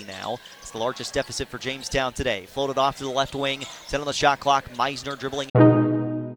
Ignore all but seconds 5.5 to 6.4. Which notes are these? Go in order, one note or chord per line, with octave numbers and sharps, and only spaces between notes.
B2 G#3 D#4